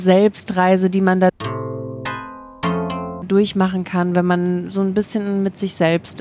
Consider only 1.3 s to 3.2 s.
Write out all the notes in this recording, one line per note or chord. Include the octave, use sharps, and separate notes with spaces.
A2 C3
B4 C5 D#5 G#5 A5
F2 F3 A3 C#4 D#5 C6
C4